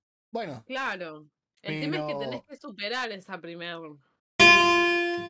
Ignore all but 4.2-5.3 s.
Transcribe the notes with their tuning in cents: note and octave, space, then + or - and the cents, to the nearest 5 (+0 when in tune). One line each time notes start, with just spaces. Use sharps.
F4 -15